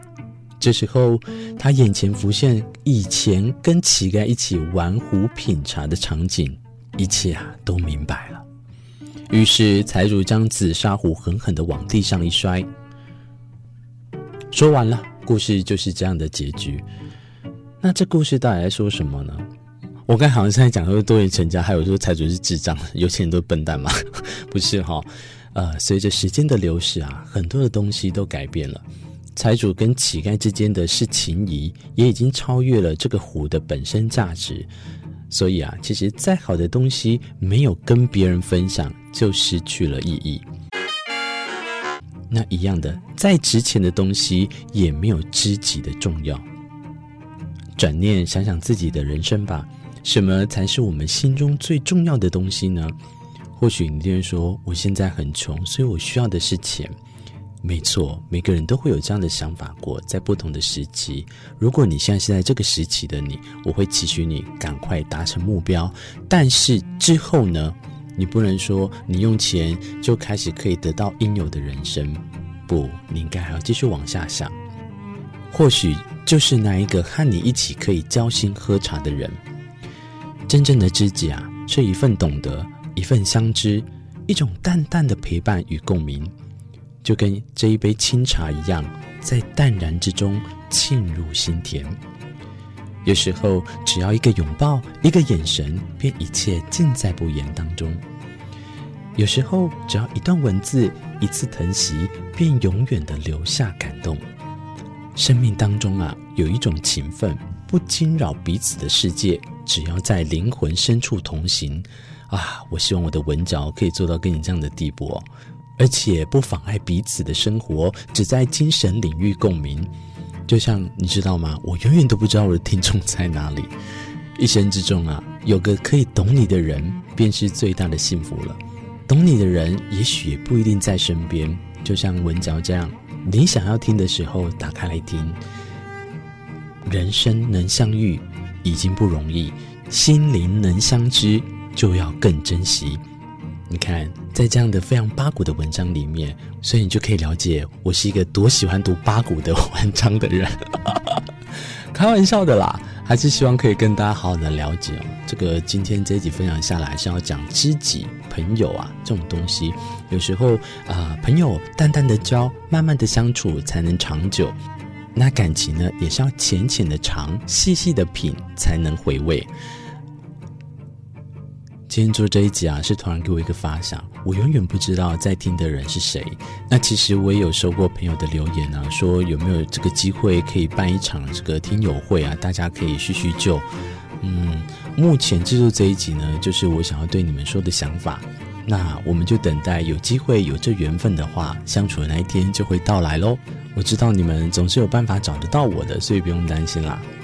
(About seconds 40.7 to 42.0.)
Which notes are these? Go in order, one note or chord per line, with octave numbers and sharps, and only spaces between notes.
F#2 G3 G#4
D#5
A#3 C#4 D5 F5
D2 A#2 F#3
A#3 E4
D2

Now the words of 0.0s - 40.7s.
这时候，他眼前浮现以前跟乞丐一起玩壶品茶的场景，一切啊都明白了。于是，财主将紫砂壶狠狠地往地上一摔。说完了，故事就是这样的结局。那这故事到底在说什么呢？我刚好像在讲说多元成家，还有说财主是智障，有钱人都笨蛋吗？不是哈、哦，呃，随着时间的流逝啊，很多的东西都改变了。财主跟乞丐之间的是情谊，也已经超越了这个壶的本身价值。所以啊，其实再好的东西，没有跟别人分享，就失去了意义。